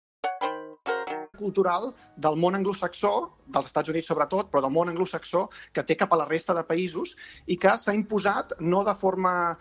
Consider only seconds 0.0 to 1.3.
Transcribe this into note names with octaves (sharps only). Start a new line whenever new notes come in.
C#5 F#5
D#3 C5 G5 B5
C#3 F#4 A#4 C5
D#3 F#3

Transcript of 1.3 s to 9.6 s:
cultural del món anglosaxó, dels Estats Units sobretot, però del món anglosaxó, que té cap a la resta de països i que s'ha imposat no de forma